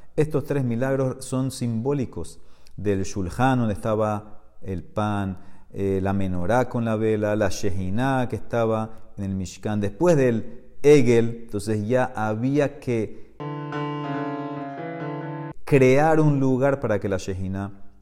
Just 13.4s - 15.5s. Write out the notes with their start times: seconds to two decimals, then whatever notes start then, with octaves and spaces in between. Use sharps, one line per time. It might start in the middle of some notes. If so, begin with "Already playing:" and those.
Already playing: D3 E3
13.72 D3
14.04 C#3
14.14 D3
14.56 C#3
14.78 E3
15.00 D3
15.21 D3